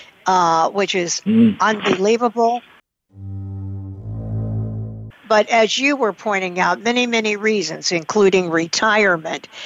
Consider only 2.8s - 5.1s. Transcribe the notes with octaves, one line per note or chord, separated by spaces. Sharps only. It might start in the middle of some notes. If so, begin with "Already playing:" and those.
G2
A1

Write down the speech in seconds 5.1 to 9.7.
But as you were pointing out, many, many reasons, including retirement.